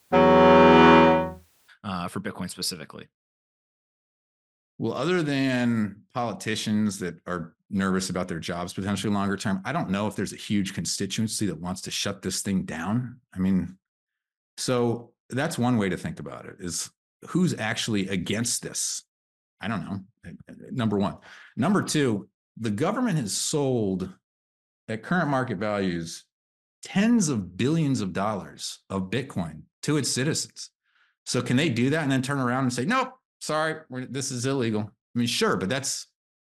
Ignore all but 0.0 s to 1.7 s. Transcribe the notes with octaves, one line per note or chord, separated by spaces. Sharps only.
E2 F#3